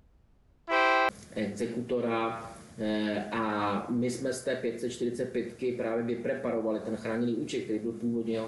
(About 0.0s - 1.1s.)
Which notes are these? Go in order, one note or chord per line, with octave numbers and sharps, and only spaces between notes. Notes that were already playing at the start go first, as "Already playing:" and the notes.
E4 G4 C5 G5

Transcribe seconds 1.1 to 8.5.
exekutora a my jsme z té 545 právě vypreparovali ten chráněný účet, který byl původně jeho